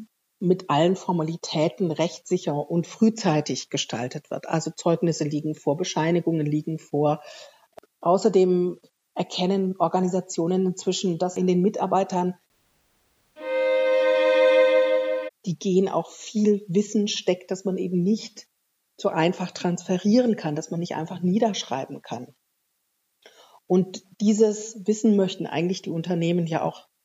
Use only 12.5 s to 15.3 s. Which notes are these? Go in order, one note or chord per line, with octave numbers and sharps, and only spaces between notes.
D#4 C5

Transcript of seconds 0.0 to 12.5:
mit allen Formalitäten rechtssicher und frühzeitig gestaltet wird. Also Zeugnisse liegen vor, Bescheinigungen liegen vor. Außerdem erkennen Organisationen inzwischen, dass in den Mitarbeitern,